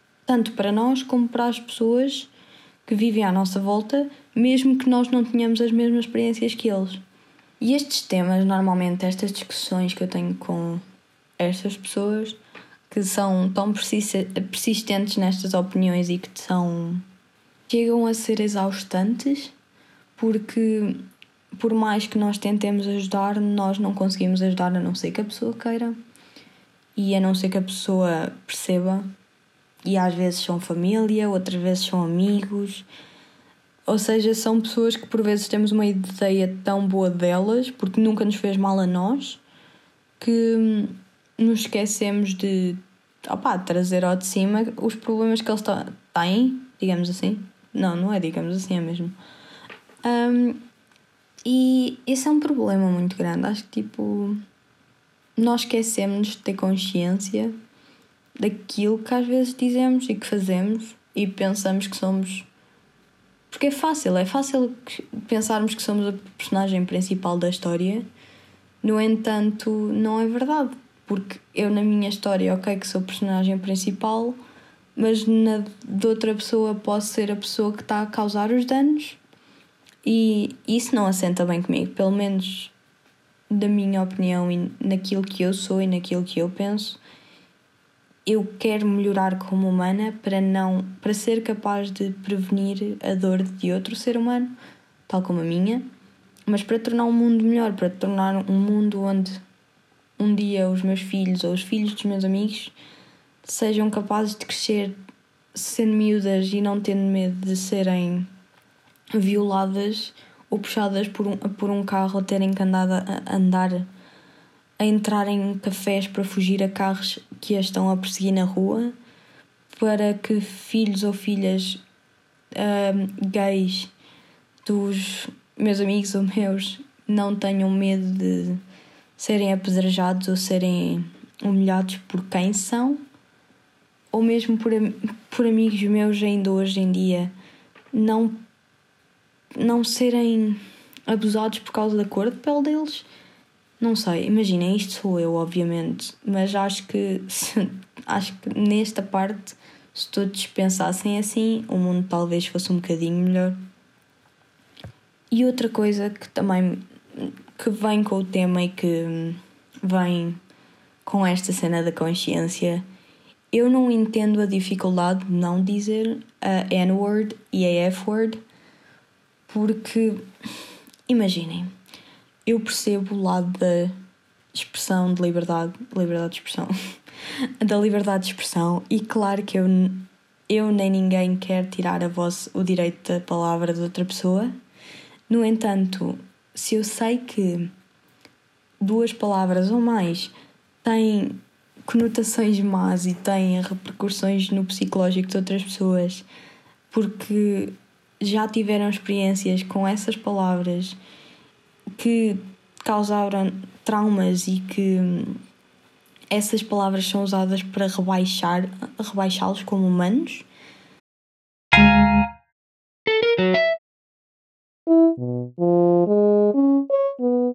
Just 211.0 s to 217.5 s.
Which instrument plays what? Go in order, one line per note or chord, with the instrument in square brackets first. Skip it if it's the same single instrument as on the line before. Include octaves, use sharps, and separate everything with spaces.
[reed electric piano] D2 G#3 [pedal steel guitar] F5 G#5 A#5
[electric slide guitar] A4
A#4
F#3
E5
[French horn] E4
B2
F3
G#3
C#4
C#5
B3